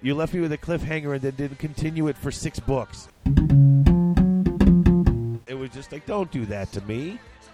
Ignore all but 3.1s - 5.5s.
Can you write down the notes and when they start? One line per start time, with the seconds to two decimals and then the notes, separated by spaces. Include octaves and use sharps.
3.26 C#3
3.37 D#3
3.50 C#3
3.86 F3
4.17 F#3
4.46 F3
4.60 F#3
4.67 F3
4.86 F3
5.06 A#2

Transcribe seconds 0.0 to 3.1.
You left me with a cliffhanger, and then didn't continue it for six books.